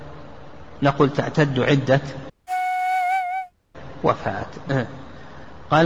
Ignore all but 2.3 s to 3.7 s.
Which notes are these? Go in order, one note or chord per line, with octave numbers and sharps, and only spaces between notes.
F#5